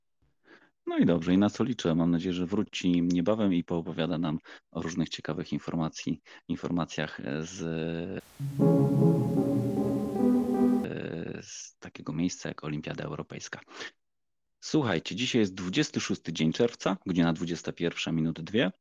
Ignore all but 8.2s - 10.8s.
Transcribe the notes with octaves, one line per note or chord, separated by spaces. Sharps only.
C#3
E3 G#3 C#4 G#4
C#3
E3 G#3 C#4 G#4
B2
G#3 C#4 G4
B2
G#3 C#4 G4
G#3
B3 G4
G#3
B3 G4